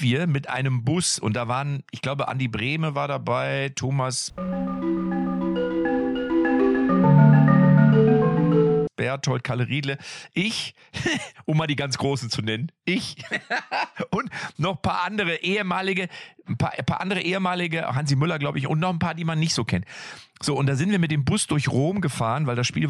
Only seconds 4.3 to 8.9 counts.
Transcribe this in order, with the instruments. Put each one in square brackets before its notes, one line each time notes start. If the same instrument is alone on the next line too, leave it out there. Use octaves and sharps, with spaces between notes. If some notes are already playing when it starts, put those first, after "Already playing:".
[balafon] F#3
C4
F#3
E4
F#3
C4
F#3
E4
B4
E4
C4
G4
B4
E4
C4
G4
C4
F#3
D3
A3
C4
F#3
D3
A3
A4
B3
E3
D4
A4
B3